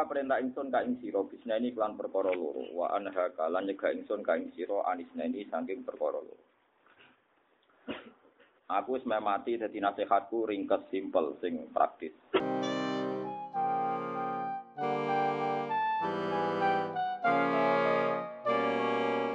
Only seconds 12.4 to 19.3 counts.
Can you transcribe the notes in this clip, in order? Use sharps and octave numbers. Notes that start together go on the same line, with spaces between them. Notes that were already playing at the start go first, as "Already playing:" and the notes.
Already playing: C3 D#3 G3 C4
D5
G#5
C#3 F3 A#3 G5
G5
D3 G3 A#3 F#5
G5
G5
A5
G#2 E3 G3 B3
G#5
G5
F#5
C#3 F3 A#3 C#4 F5
E5
D#5
B2 G3 A#3 C#4 D5
C#5